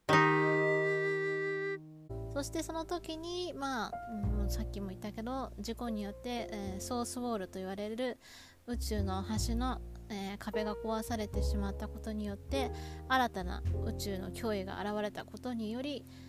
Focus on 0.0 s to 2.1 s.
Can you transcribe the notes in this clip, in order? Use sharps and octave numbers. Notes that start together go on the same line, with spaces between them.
D#3 D#4 G4